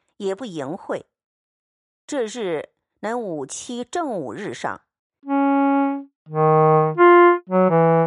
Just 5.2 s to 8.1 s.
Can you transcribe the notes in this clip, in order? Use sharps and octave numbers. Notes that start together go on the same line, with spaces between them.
C#4
D#3
F4
F#3
E3